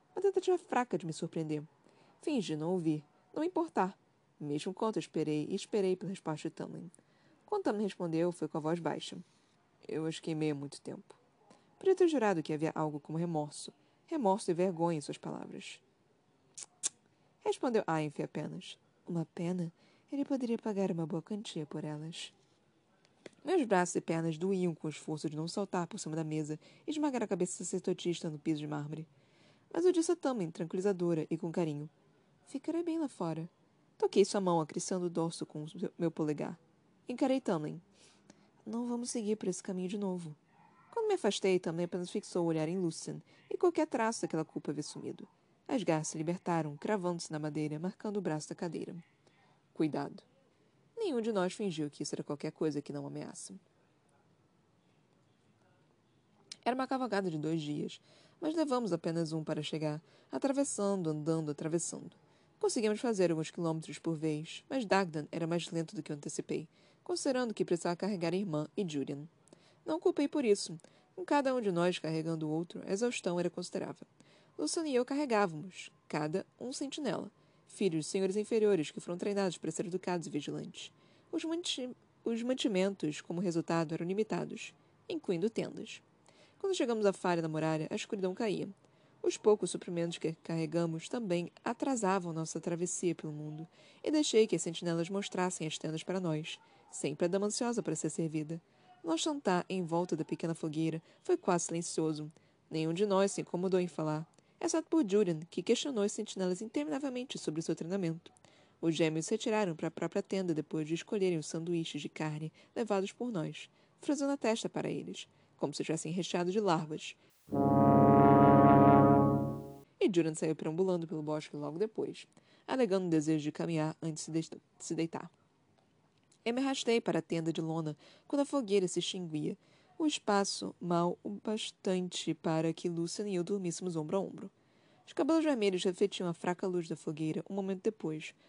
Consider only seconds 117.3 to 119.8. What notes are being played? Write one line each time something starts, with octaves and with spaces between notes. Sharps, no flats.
D2 G#2 C#3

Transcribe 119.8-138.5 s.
e Julian saiu perambulando pelo bosque logo depois, alegando o desejo de caminhar antes de se deitar. Eu me arrastei para a tenda de lona quando a fogueira se extinguia, o espaço mal o bastante para que Lucian e eu dormíssemos ombro a ombro. Os cabelos vermelhos refletiam a fraca luz da fogueira um momento depois,